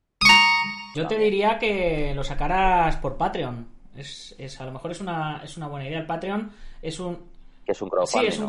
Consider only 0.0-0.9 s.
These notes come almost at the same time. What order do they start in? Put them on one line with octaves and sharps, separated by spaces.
D#6 C#6 A#5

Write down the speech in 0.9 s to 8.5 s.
Yo te diría que lo sacaras por Patreon. Es, es, a lo mejor es una, es una buena idea. El Patreon es un, Que es un Sí, crowdfunding. es un ¿no?